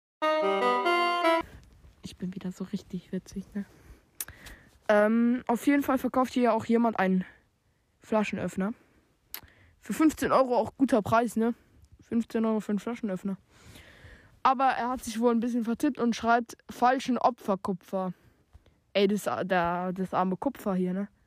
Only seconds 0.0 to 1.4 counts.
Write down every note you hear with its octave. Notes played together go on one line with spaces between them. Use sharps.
D#4
G3
B3
F4
E4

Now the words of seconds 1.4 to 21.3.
Ich bin wieder so richtig witzig, ne? Ähm, auf jeden Fall verkauft hier auch jemand einen Flaschenöffner. Für 15 Euro auch guter Preis, ne? 15 Euro für einen Flaschenöffner. Aber er hat sich wohl ein bisschen vertippt und schreibt falschen Opferkupfer. Ey, das, der, das arme Kupfer hier, ne?